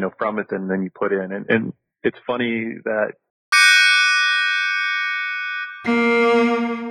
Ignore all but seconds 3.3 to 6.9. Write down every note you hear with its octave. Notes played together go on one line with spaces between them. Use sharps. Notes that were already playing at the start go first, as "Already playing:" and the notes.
D6 F#6 G6 A#6 C#7 D#7
A#3